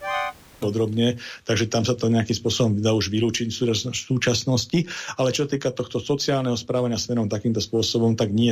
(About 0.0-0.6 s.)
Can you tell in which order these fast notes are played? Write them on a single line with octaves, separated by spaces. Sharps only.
D5 G5 C6 D#6 F#5